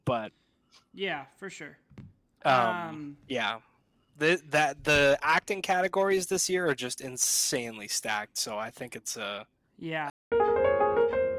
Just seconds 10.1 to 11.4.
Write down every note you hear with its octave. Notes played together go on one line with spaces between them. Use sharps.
A#4
G#4
A#4
C5
C#5
G#4
A#4
C5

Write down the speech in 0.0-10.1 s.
But yeah, for sure. um, Um, yeah, the that the acting categories this year are just insanely stacked. So I think it's a, Yeah.